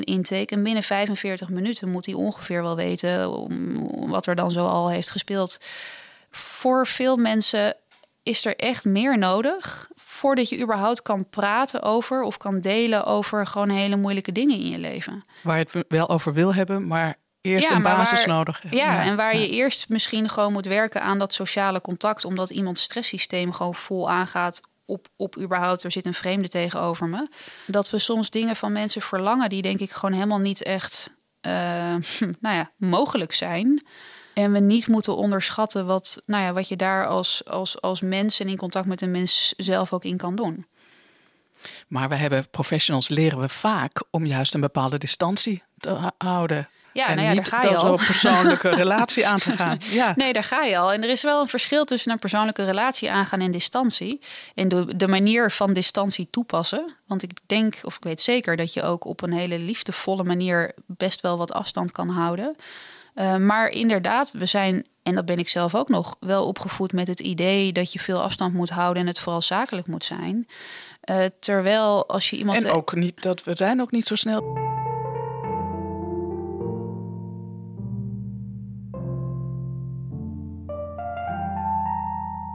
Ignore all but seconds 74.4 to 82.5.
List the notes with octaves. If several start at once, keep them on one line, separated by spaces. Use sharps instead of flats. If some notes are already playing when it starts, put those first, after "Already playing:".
Already playing: C2 C3 E3 A4
A4
A4
A#4
C5
A#4
F2 E3 G3 A4
E4
F4
G4
A2 F3 A3 A#4
C2 A#2 G3
C2 C3 F3 C5
F2 D3 A3
D5
F5
F5
F2 E3 G3 G5
A5
A#5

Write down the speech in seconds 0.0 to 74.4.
intake. En binnen 45 minuten moet hij ongeveer wel weten wat er dan zo al heeft gespeeld. Voor veel mensen is er echt meer nodig voordat je überhaupt kan praten over of kan delen over gewoon hele moeilijke dingen in je leven. Waar je het wel over wil hebben, maar eerst Ja, een basis waar- nodig hebt. Ja, en waar ja. je eerst misschien gewoon moet werken aan dat sociale contact, omdat iemands stresssysteem gewoon vol aangaat op, op überhaupt, er zit een vreemde tegenover me. Dat we soms dingen van mensen verlangen die denk ik gewoon helemaal niet echt eh, nou ja, mogelijk zijn. En we niet moeten onderschatten wat, nou ja, wat je daar als, als, als mens en in contact met een mens zelf ook in kan doen. Maar we hebben professionals leren we vaak om juist een bepaalde distantie te houden. Ja, en nou ja, niet daar ga je dat al. persoonlijke relatie aan te gaan. Ja. Nee, daar ga je al. En er is wel een verschil tussen een persoonlijke relatie aangaan en distantie. En de, de manier van distantie toepassen. Want ik denk, of ik weet zeker, dat je ook op een hele liefdevolle manier best wel wat afstand kan houden. Eh, maar inderdaad, we zijn, en dat ben ik zelf ook nog, wel opgevoed met het idee dat je veel afstand moet houden en het vooral zakelijk moet zijn. Eh, terwijl als je iemand. En ook niet dat we zijn ook niet zo snel